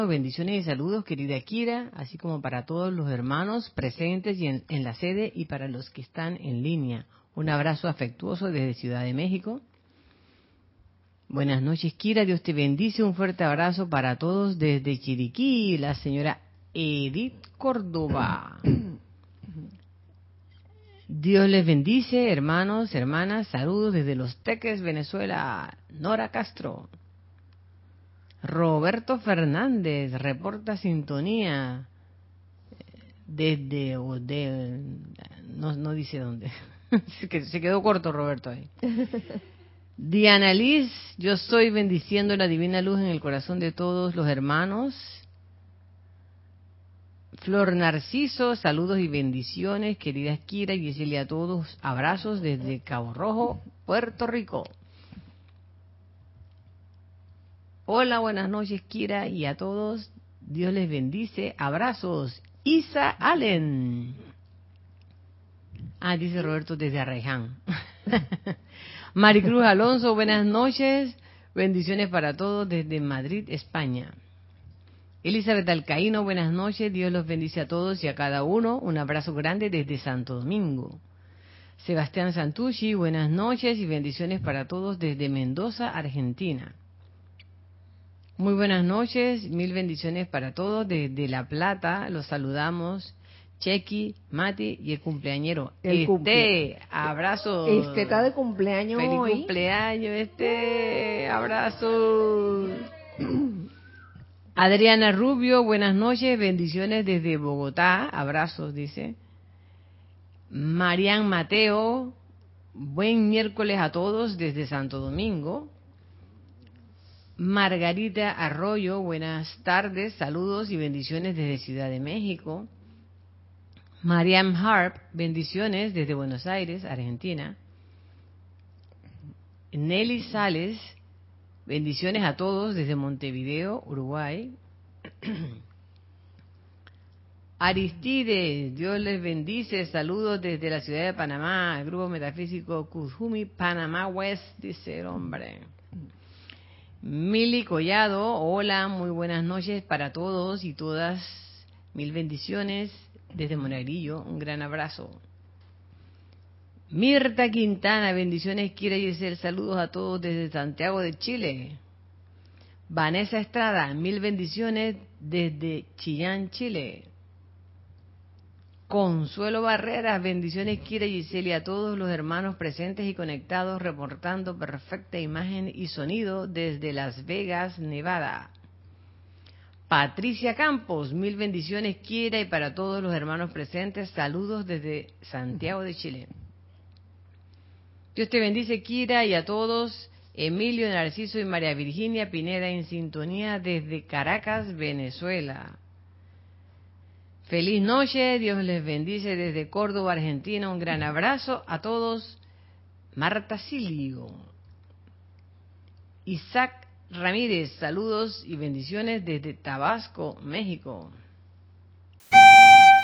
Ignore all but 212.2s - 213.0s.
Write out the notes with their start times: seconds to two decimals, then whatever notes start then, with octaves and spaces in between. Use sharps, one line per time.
212.33 G5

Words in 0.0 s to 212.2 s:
bendiciones y saludos, querida Kira, así como para todos los hermanos presentes y en, la sede y para los que están en línea. Un abrazo afectuoso desde Ciudad de México. Buenas noches, Kira, Dios te bendice. Un fuerte abrazo para todos desde Chiriquí, la señora Edith Córdoba. Dios les bendice, hermanos, hermanas. Saludos desde Los Teques, Venezuela. Nora Castro. Roberto Fernández reporta sintonía desde de, no, no dice dónde se quedó corto Roberto ahí Diana Liz yo estoy bendiciendo la divina luz en el corazón de todos los hermanos Flor Narciso saludos y bendiciones queridas Kira y decirle a todos abrazos desde Cabo Rojo Puerto Rico Hola, buenas noches, Kira, y a todos. Dios les bendice. Abrazos. Isa Allen. Ah, dice Roberto desde Arreján. Maricruz Alonso, buenas noches. Bendiciones para todos desde Madrid, España. Elizabeth Alcaíno, buenas noches. Dios los bendice a todos y a cada uno. Un abrazo grande desde Santo Domingo. Sebastián Santucci, buenas noches y bendiciones para todos desde Mendoza, Argentina. Muy buenas noches, mil bendiciones para todos. Desde La Plata los saludamos. Chequi, Mati y el cumpleañero. El este, abrazo. Este está de cumpleaños Feliz hoy. cumpleaños, este, abrazo. Adriana Rubio, buenas noches, bendiciones desde Bogotá, abrazos, dice. Marian Mateo, buen miércoles a todos desde Santo Domingo. Margarita Arroyo, buenas tardes, saludos y bendiciones desde Ciudad de México. Mariam Harp, bendiciones desde Buenos Aires, Argentina. Nelly Sales, bendiciones a todos desde Montevideo, Uruguay. Aristides, Dios les bendice, saludos desde la ciudad de Panamá, el grupo metafísico Kuzumi, Panamá West, dice el hombre. Mili Collado, hola, muy buenas noches para todos y todas. Mil bendiciones desde Monagrillo, un gran abrazo. Mirta Quintana, bendiciones, quiere decir saludos a todos desde Santiago de Chile. Vanessa Estrada, mil bendiciones desde Chillán, Chile. Consuelo Barreras, bendiciones Kira Giselle y a todos los hermanos presentes y conectados reportando perfecta imagen y sonido desde Las Vegas, Nevada. Patricia Campos, mil bendiciones Kira y para todos los hermanos presentes, saludos desde Santiago de Chile. Dios te bendice Kira y a todos. Emilio Narciso y María Virginia Pineda en sintonía desde Caracas, Venezuela. Feliz noche, Dios les bendice desde Córdoba, Argentina. Un gran abrazo a todos. Marta Silio. Isaac Ramírez, saludos y bendiciones desde Tabasco, México.